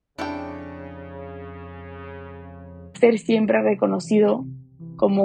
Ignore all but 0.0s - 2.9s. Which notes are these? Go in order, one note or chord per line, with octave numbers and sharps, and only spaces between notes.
F2 C#3 D4 E4 G4 A4 G5